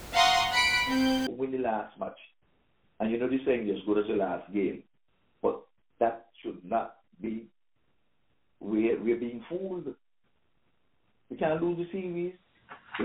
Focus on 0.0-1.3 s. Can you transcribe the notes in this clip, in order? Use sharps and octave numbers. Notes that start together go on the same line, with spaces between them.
F5 F#5 A#5 C6 C#6 D#6
B5 F#6 B6 C#7 D7
C4 G6